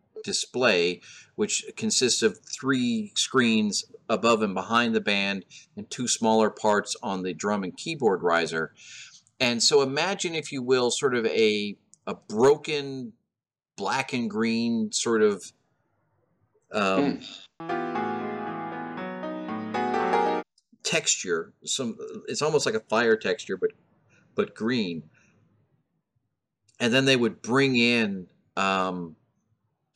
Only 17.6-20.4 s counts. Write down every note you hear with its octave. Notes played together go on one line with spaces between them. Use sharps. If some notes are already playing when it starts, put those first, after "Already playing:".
Already playing: E3
B3 F4 G4
A2 F#4 G#4
G#3
E3
B3
F#3
D#4
A2
B3 F#4 G#4
G4 A4
F#3
G#4 A#4
D#4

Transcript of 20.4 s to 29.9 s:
texture. Some it's almost like a fire texture, but but green. And then they would bring in, um,